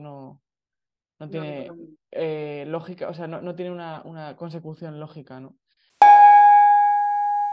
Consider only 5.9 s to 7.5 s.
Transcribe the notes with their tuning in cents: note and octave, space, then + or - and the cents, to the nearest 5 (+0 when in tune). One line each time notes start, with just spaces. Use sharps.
G#5 -15